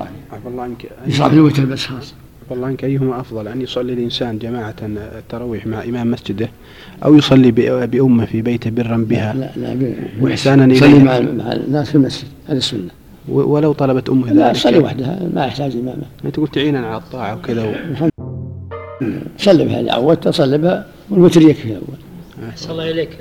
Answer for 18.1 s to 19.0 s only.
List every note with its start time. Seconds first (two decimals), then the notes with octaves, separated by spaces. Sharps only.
18.18 F#2 A2 C3
18.71 A#4 D5 D#5 C6 D#6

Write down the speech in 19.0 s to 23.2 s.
صلي بها اذا عودت صلي بها والوتر يكفي الأول. أحسن الله إليك.